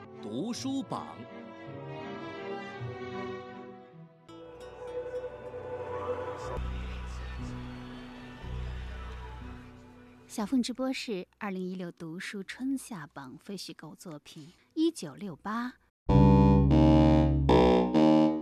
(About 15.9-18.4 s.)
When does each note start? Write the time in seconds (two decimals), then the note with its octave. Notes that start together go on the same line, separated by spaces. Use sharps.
16.09 C#2 G2 C#3
16.70 D#2
17.48 B1
17.94 D#2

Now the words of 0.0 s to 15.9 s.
读书榜。小凤直播室二零一六读书春夏榜非虚构作品：一九六八